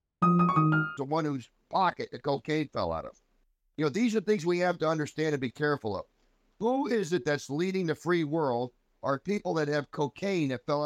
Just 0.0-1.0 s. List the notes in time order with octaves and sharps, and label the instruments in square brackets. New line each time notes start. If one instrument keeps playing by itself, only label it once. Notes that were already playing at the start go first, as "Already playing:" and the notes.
[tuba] F3 [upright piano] D#6
[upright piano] D#6
C#6
[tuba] D#3 [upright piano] D#6
[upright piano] F6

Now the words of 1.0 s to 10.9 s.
the one whose pocket the cocaine fell out of. You know, these are things we have to understand and be careful of. Who is it that's leading the free world are people that have cocaine that fell